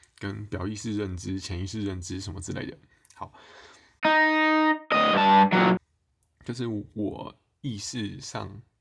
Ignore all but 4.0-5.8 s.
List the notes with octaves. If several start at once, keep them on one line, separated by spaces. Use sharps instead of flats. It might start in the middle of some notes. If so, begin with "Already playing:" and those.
D#4
D2 D#5
G2 A5
A#2 F#3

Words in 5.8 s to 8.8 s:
就是我意识上，